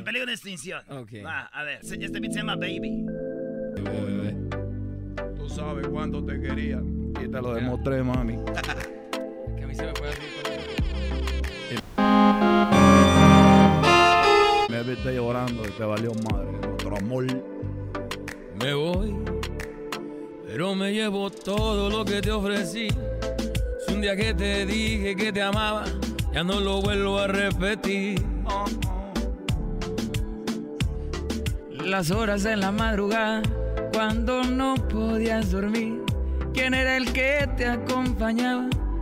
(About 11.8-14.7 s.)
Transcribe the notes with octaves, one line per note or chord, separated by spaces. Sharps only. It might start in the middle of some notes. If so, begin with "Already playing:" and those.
G#3 C4
G#3 F4
F2 C3 G3 C#4 D6
C3 D#3 G3
F4 A4 D#6
G#4